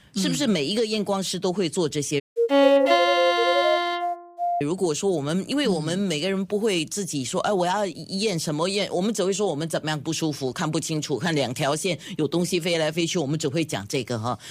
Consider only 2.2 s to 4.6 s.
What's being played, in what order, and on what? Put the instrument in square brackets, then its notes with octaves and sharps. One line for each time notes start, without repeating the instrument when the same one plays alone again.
[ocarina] A#4
[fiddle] C#4
[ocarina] C5
C#5
C5
[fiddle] F4 [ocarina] C#5
[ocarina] C5
C#5
C5
A#4
C5
C#5
D#5
F5
F5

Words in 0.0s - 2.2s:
是不是每一个验光师都会做这些？